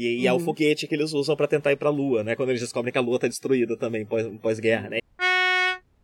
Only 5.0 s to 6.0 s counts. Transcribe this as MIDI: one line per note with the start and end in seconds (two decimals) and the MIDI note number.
5.21 5.70 66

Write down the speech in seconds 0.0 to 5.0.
E, e é o Uhum. foguete que eles usam pra tentar ir pra Lua, né? Quando eles descobrem que a Lua tá destruída também pós- pós-guerra, né?